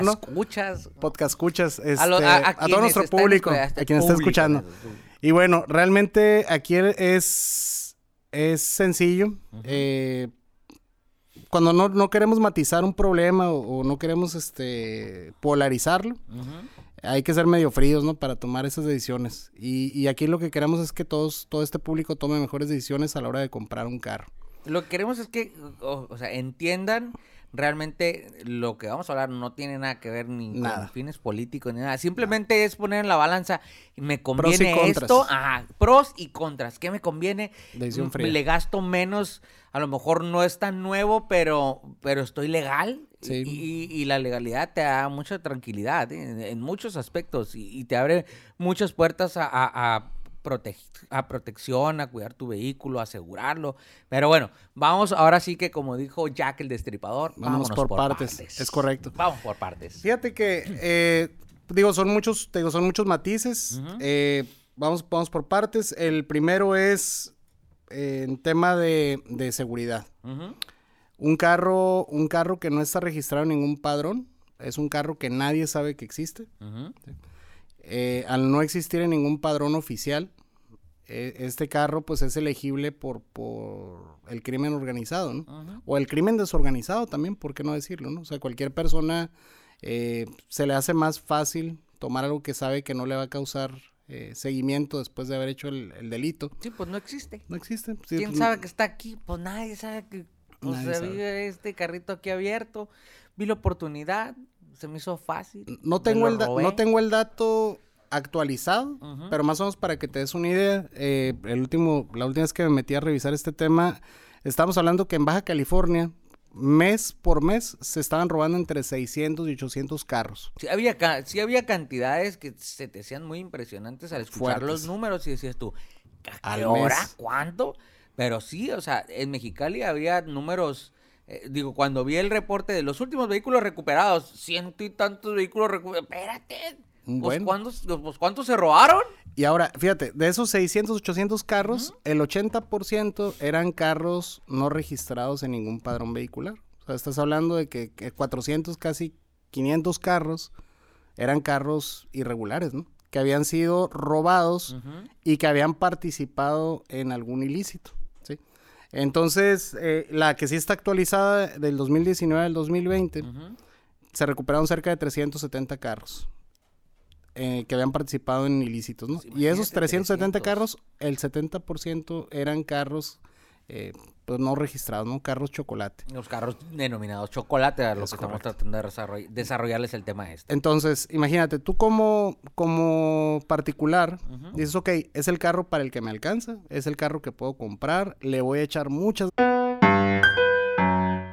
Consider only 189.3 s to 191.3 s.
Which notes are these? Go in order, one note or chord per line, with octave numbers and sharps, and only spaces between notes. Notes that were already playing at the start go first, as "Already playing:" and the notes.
B3
G2
G6
B4
F#2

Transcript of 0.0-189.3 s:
¿no? escuchas. Podcast escuchas, este, A lo- a- a a, todo nuestro público, a el quien está escuchando. Y bueno, realmente aquí es, es sencillo. eh, cuando no, no queremos matizar un problema o, o no queremos este polarizarlo, hay que ser medio fríos, ¿no? Para tomar esas decisiones. Y, y aquí lo que queremos es que todos, todo este público tome mejores decisiones a la hora de comprar un carro. Lo que queremos es que, o, o sea, entiendan realmente lo que vamos a hablar no tiene nada que ver ni Nada. con fines políticos ni nada. Simplemente es poner en la balanza, me y conviene contras. esto, ajá, pros y contras. ¿Qué me conviene? Le gasto menos, a lo mejor no es tan nuevo, pero, pero estoy legal. Sí. Y, y la legalidad te da mucha tranquilidad ¿eh? en, en muchos aspectos y, y te abre muchas puertas a, a- a a protección, a cuidar tu vehículo, a asegurarlo. Pero bueno, vamos ahora sí que como dijo Jack el Destripador, vámonos por partes. Es correcto. Vamos por partes. Fíjate que, eh, digo, son muchos, digo, son muchos matices. Eh, vamos, vamos por partes. El primero es eh, en tema de, de seguridad. Un carro, un carro que no está registrado en ningún padrón, es un carro que nadie sabe que existe. Eh, al no existir en ningún padrón oficial, eh, este carro pues es elegible por, por el crimen organizado, ¿no? O el crimen desorganizado también, ¿por qué no decirlo, no? O sea, cualquier persona eh, se le hace más fácil tomar algo que sabe que no le va a causar eh, seguimiento después de haber hecho el, el delito. Sí, pues no existe. No existe. Sí, ¿Quién pues, sabe que está aquí? Pues nadie sabe que o Nadie sea, sabe. vi este carrito aquí abierto, vi la oportunidad, se me hizo fácil. No tengo, el no tengo el dato actualizado, pero más o menos para que te des una idea, eh, el último, la última vez que me metí a revisar este tema, estamos hablando que en Baja California, mes por mes, se estaban robando entre 600 y 800 carros. Sí había, ca- sí había cantidades que se te hacían muy impresionantes al escuchar Fuertes. los números y decías tú, ¿a Al qué hora? mes. ¿Cuánto? Pero sí, o sea, en Mexicali había números, eh, digo, cuando vi el reporte de los últimos vehículos recuperados, ciento y tantos vehículos recuperados, espérate, pues. ¿cuántos, pues, ¿cuántos se robaron? Y ahora, fíjate, de esos 600, 800 carros, el 80% eran carros no registrados en ningún padrón vehicular. O sea, estás hablando de que, que 400, casi 500 carros eran carros irregulares, ¿no? Que habían sido robados y que habían participado en algún ilícito. Entonces, eh, la que sí está actualizada del 2019 al 2020, Ujú. se recuperaron cerca de 370 carros eh, que habían participado en ilícitos, ¿no? Pues y esos imagínate, 370 300. carros, el 70% eran carros eh, pues no registrados, ¿no? Carros chocolate. Los carros denominados chocolate, a los Es que estamos tratando de desarroll- desarrollarles el tema este. Entonces, imagínate, tú como, como particular, dices, ok, es el carro para el que me alcanza, es el carro que puedo comprar, le voy a echar muchas